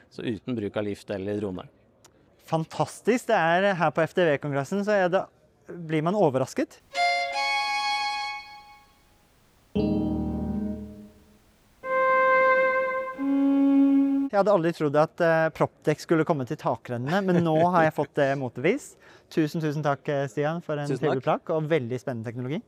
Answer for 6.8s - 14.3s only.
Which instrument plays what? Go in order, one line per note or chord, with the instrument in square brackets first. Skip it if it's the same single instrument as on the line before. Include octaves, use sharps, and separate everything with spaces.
[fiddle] C#5 F5
G#5 C#6
[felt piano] D#1 [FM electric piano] G#3 D#4
[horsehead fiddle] C5
C#4